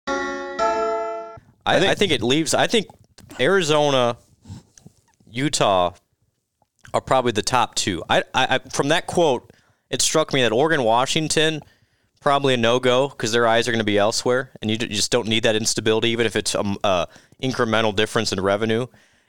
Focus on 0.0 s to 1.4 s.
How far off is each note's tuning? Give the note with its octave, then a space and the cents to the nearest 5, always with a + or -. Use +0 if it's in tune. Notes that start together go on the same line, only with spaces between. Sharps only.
C#4 +0 F#4 -45
E4 +40 A4 +0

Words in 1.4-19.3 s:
I, I think, it leaves. I think Arizona, Utah are probably the top two. I, I, I from that quote, it struck me that Oregon, Washington, probably a no go because their eyes are going to be elsewhere, and you, d- you just don't need that instability, even if it's a um, uh, incremental difference in revenue.